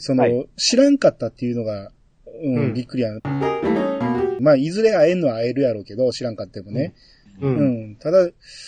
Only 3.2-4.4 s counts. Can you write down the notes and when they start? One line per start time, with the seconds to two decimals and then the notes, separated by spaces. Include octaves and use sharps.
3.25 C#2
3.41 G4 G#4 A#4 D#5
3.62 E3 G3 A3 A#3
3.75 A3 C#4 D#4
4.00 B2 A#3
4.14 F#4 G4